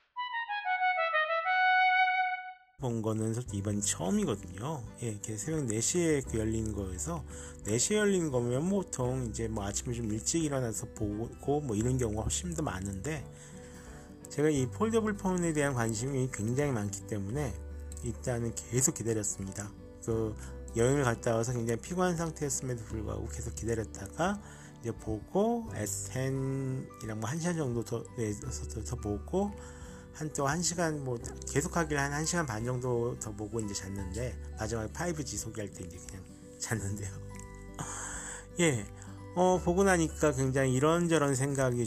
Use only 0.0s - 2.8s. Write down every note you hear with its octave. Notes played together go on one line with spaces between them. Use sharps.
B5
A#5
G#5
F#5
F#5
E5
D#5
E5
F#5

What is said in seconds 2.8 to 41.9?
본 거는 솔직히 이번이 처음이거든요. 예, 새벽 4시에 그 열린 거여서 4시에 열린 거면 보통 이제 뭐 아침에 좀 일찍 일어나서 보고 뭐 이런 경우가 훨씬 더 많은데 제가 이 폴더블 폰에 대한 관심이 굉장히 많기 때문에 일단은 계속 기다렸습니다. 그 여행을 갔다 와서 굉장히 피곤한 상태였음에도 불구하고 계속 기다렸다가 이제 보고 S10이랑 뭐한 시간 정도 더, 네, 더, 더 보고 한또한 시간 뭐 계속 하길 한 1시간 반 정도 더 보고 이제 잤는데 마지막에 5G 소개할 때 이제 그냥 잤는데요. 예. 어, 보고 나니까 굉장히 이런저런 생각이